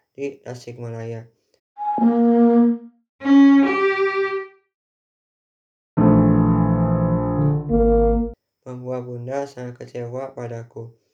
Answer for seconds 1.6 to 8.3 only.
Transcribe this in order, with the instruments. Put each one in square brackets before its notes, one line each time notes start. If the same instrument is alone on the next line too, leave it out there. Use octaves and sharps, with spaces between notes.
[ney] G#5
A#3
[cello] C#4
G4
[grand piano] A#1 A3 [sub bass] E3
[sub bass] D3
[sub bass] G#1 [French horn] A#3